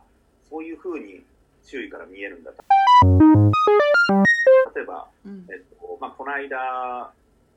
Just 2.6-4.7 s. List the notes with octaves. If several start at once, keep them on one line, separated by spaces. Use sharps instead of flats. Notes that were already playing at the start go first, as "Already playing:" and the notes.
G5
B5
F#2
D#4
G#2
D#6
G#4
D5
F6
G3
A#6
C5